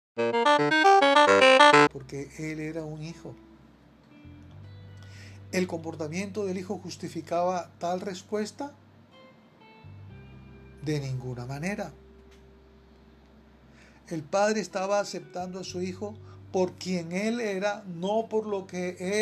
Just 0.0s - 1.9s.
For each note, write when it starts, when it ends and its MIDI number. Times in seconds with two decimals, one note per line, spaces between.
0.18 0.29 46
0.33 0.45 58
0.45 0.55 62
0.59 0.68 50
0.71 0.82 63
0.84 0.97 67
1.02 1.12 61
1.15 1.23 62
1.27 1.40 43
1.41 1.57 60
1.60 1.70 62
1.73 1.85 50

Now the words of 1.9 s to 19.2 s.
porque él era un hijo. ¿El comportamiento del hijo justificaba tal respuesta? De ninguna manera. El padre estaba aceptando a su hijo por quien él era, no por lo que